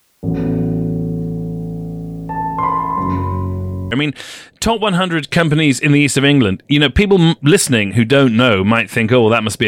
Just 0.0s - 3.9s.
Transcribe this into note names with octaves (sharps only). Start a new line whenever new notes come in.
A1 A2 F#3 B3
A5
C6
B5
C6
F#1 F#2 F#3 B5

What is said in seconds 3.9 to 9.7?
I mean, top 100 companies in the east of England. You know, people m- listening who don't know might think, oh, well, that must be